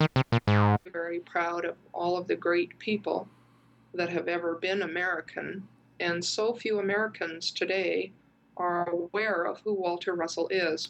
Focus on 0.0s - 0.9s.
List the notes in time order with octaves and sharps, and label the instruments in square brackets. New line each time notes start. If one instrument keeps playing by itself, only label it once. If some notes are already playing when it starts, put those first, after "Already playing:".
[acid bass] D#3
C3
A#2
G#2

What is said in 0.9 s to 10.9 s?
very proud of all of the great people that have ever been American. And so few Americans today are aware of who Walter Russell is,